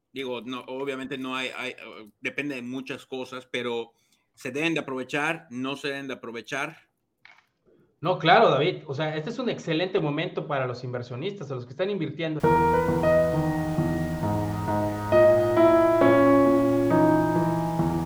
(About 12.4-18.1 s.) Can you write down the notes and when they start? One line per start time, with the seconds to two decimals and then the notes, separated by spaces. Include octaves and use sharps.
12.43 E2 A#4
12.73 B4
12.88 E2
13.03 D#5
13.33 D#3
13.78 E2
14.23 G#2
14.67 G#2
15.12 A#2 D#5
15.57 A#2 E4
16.01 A#2 C#4
16.46 A#2
16.90 E3 D#4
17.35 E3
17.79 E2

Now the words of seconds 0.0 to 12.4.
Digo, no, obviamente no hay, hay, depende de muchas cosas, pero se deben de aprovechar, no se deben de aprovechar. No, claro, David. O sea, este es un excelente momento para los inversionistas, a los que están invirtiendo